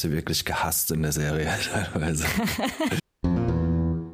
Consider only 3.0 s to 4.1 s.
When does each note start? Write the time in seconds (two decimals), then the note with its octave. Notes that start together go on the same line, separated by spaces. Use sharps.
3.24 F2
3.36 A#2
3.48 E2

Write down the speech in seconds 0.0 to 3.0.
sie wirklich gehasst in der Serie teilweise.